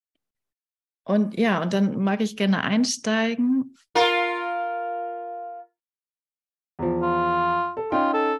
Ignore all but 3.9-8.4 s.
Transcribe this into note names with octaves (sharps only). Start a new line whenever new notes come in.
F4 A#4
E2 F3
F4
A4
C#4 D#4 F4 G5
A4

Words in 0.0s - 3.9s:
und ja, und dann mag ich gerne einsteigen.